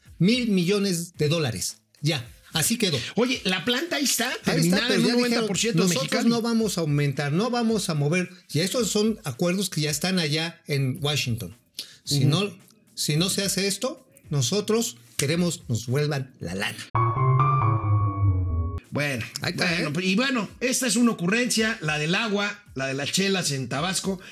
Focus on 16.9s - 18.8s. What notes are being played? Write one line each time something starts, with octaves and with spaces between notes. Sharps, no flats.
A#2 C#6
C3 C6
C#3 D6
A2 C#6
G#2
G#2
G2
F#2
E2